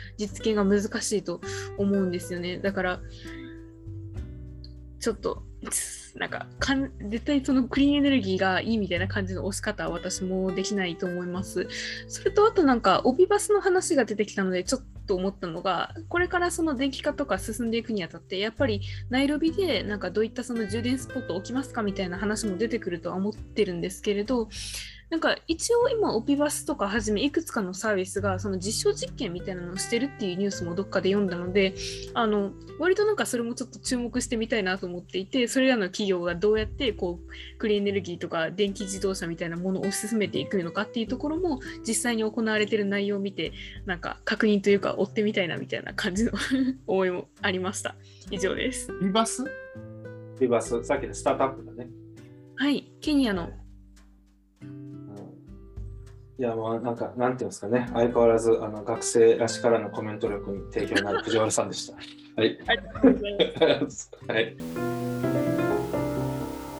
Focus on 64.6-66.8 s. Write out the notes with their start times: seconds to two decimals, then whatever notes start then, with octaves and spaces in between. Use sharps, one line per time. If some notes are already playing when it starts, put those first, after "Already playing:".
Already playing: E2
64.76 B2 F4
65.00 B2
65.23 C3 E4
65.35 D4
65.46 F3 E4
65.58 F4
65.70 C2 G#4
65.93 C2 D4
66.17 C3
66.41 C2